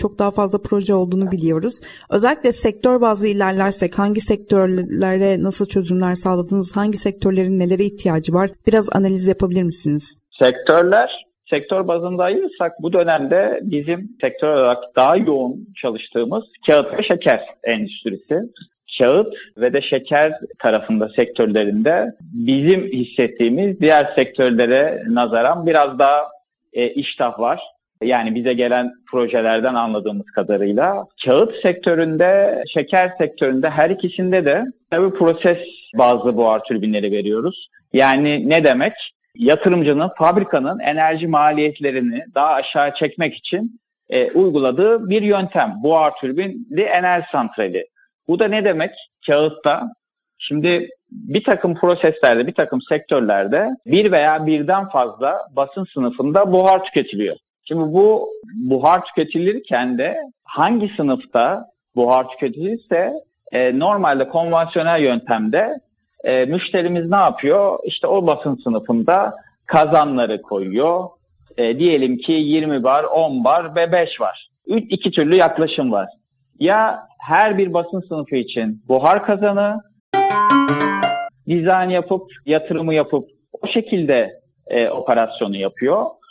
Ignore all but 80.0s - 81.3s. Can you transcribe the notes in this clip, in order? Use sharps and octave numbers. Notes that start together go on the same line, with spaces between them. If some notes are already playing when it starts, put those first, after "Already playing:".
G4
G#3
C#4
D3
G3
F5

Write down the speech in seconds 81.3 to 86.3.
dizayn yapıp yatırımı yapıp o şekilde e, operasyonu yapıyor